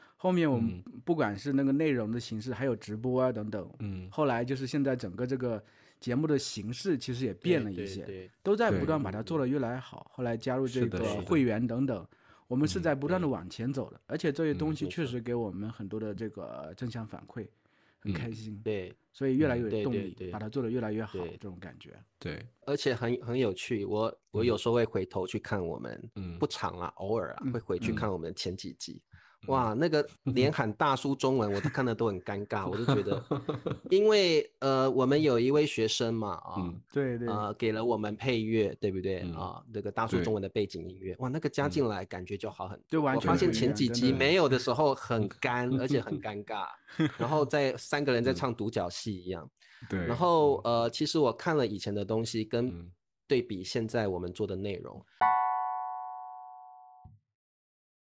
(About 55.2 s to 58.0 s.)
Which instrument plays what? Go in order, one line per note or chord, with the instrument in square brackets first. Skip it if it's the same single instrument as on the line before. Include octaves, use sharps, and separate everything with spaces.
[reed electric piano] F#5 A5 B5 C#6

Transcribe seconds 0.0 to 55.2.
后面我们不管是那个内容的形式，还有直播啊等等，嗯，后来就是现在整个这个节目的形式其实也变了一些，对对对。都在不断把它做得越来越好。后来加入这个会员等等，我们是在不断的往前走的，而且这些东西确实给我们很多的这个正向反馈，很开心，对，所以越来越有对动力，对。对把它做得越来越好，这种感觉。对，而且很很有趣。我我有时候会回头去看我们，嗯。不长啊，偶尔啊会回去看我们前几集。嗯。哇，那个连喊大叔中文，我都看的都很尴尬，我就觉得，因为呃，我们有一位学生嘛，啊，嗯。对对，呃，给了我们配乐，对不对嗯。啊？那个大叔中文的背景音乐，哇，那个加进来感觉就好很多。就完。全我发现前几集没有的时候 很干，而且很尴尬，然后在 三个人在唱独角戏一样。对，然后呃，其实我看了以前的东西，跟嗯。对比现在我们做的内容，